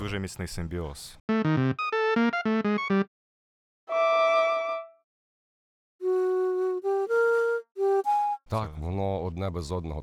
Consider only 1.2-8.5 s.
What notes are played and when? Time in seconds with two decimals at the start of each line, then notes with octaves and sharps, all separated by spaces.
1.29 A3
1.45 D#3
1.57 C3
1.79 D#6
1.93 A4
2.16 A#3
2.33 F5
2.45 A3
2.65 G#3
2.78 C#6
2.90 G3
3.90 E5 D6
6.02 F#4
6.83 G4
7.08 A#4
7.77 G4
8.05 G#5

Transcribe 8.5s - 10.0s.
Так, Це- воно одне без одного.